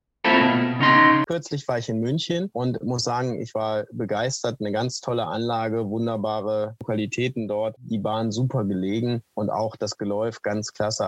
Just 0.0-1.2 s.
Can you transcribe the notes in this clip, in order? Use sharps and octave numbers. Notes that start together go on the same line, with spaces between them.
A3 A#3 C4 E4 F4 A4
B2
C#3 C#4 D#4 C6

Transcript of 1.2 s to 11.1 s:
Kürzlich war ich in München und muss sagen, ich war begeistert. Eine ganz tolle Anlage, wunderbare Qualitäten dort, die Bahn super gelegen und auch das Geläuf ganz klasse.